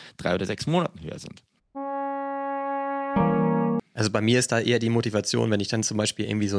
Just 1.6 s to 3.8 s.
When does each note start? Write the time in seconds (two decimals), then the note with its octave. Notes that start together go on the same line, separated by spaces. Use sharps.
1.76 C#4
3.16 E3 G3 A#3